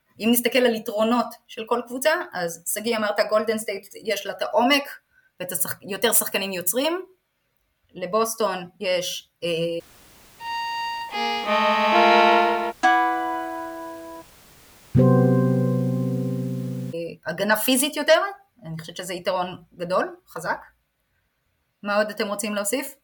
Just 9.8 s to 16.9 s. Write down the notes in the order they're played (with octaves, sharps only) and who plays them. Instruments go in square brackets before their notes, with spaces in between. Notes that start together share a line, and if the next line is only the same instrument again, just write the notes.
[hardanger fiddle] A#5
A#3 G#4
[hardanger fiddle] G#3 A3 [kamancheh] D#5
[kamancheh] F4 A#4
[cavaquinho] E4 B4 F#5 D6
[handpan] C3 F#3 B3 G4 C5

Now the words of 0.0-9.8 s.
אם נסתכל על יתרונות של כל קבוצה, אז שגיא אמרת גולדן סטייט יש לה את העומק ויותר שחקנים יוצרים, לבוסטון יש אה,